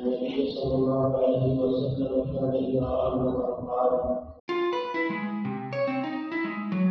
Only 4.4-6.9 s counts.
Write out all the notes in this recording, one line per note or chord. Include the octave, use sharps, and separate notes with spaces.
F4
B4
E4
G#3
C3
C#5
C4
D#4
E4
G#3
F#3